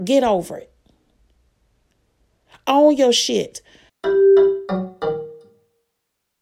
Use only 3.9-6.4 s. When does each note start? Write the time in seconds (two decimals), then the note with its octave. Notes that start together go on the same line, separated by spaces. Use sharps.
4.04 E4 G4
4.37 E4
4.69 F#3
5.02 D#3